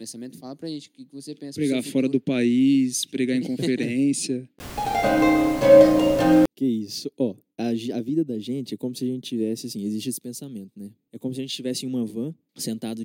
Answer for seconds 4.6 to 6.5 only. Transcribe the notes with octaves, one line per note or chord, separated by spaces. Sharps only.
G#5
G5
F5
C#3 G#3 C4 D#4 D#5
C5
C#3 G3 C4 D#4 C#5
D#5
A#5
F3 C4 D#4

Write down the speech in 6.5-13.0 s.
Que isso. Ó, a, gi- a vida da gente é como se a gente tivesse, assim, existe esse pensamento, né? É como se a gente estivesse em uma van, sentado